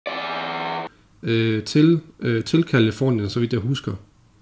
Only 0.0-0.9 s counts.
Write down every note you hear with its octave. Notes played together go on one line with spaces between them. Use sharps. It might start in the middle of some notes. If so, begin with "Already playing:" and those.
E3 D5